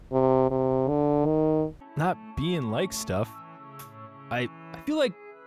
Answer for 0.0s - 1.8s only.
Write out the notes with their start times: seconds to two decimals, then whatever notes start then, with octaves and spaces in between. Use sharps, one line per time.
0.13 C3
0.51 C3
0.88 D3
1.26 D#3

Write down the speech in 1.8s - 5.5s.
not being like stuff, I, I feel like